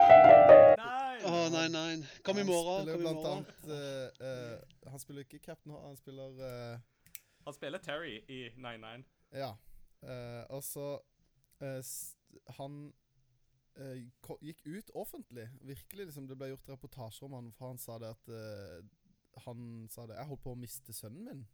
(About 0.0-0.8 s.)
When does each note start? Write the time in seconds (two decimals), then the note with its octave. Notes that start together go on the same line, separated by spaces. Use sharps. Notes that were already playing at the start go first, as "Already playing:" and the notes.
Already playing: F5 G5
0.09 E5 F#5
0.24 F5
0.29 D5 E5
0.49 C#5 D#5